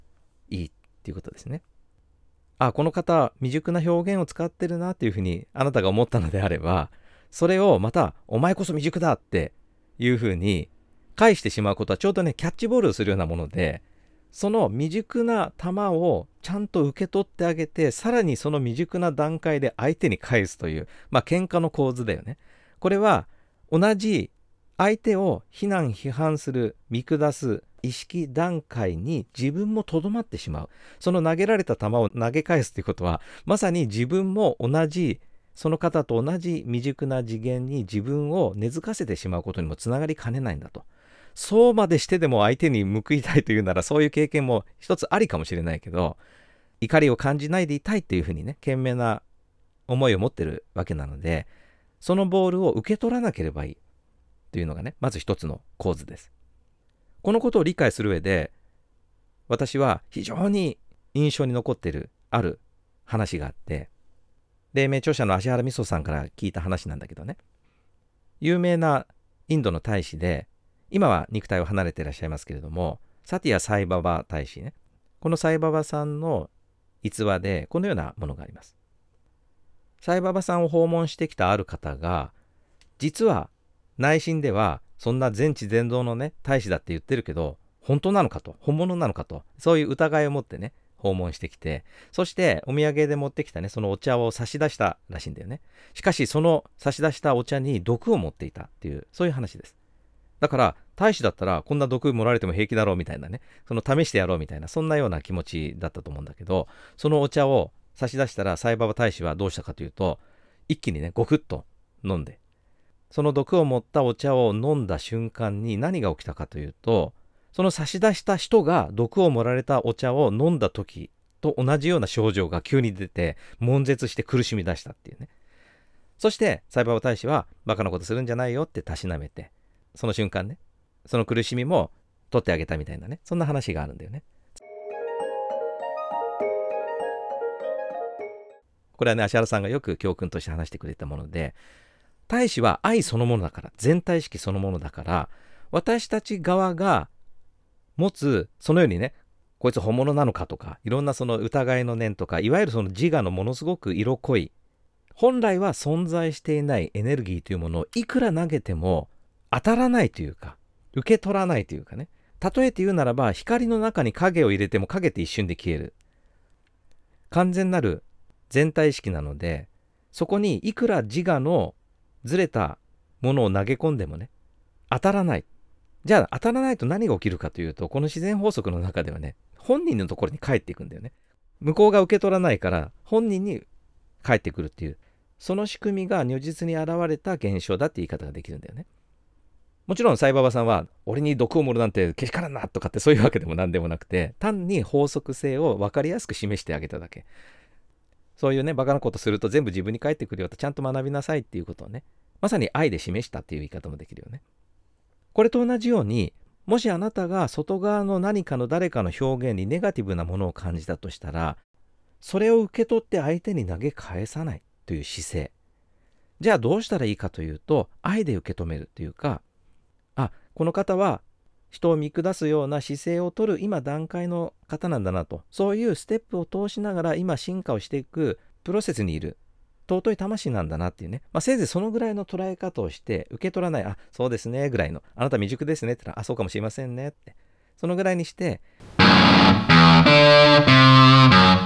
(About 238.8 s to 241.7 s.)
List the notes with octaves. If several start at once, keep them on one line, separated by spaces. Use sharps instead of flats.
F#2 A2
E2
D3 D4
C3
F#2